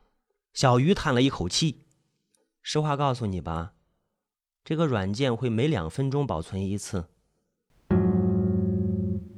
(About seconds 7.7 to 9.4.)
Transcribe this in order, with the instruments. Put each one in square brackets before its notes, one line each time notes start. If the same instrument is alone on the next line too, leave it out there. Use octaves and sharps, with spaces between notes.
[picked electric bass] F2 G#2 F3 F#3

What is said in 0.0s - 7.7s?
小鱼叹了一口气：“实话告诉你吧，这个软件会每两分钟保存一次。